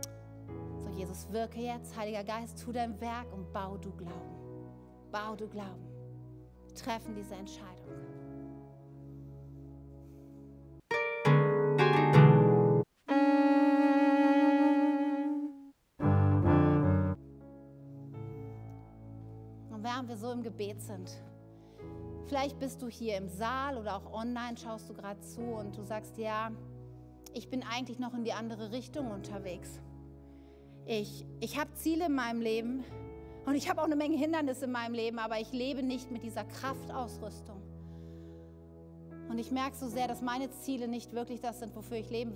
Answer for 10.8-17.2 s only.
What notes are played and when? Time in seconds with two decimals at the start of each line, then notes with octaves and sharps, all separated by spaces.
10.91 A#4 D5
11.25 D3 G#3 B3 C#4
11.78 F#4 G4 G#5 C6
11.93 D4 D#4
12.13 B2 D3 E3 G#3 D4
13.08 C#4 D4
15.99 G2 D3
16.43 F2 D3
16.80 F#2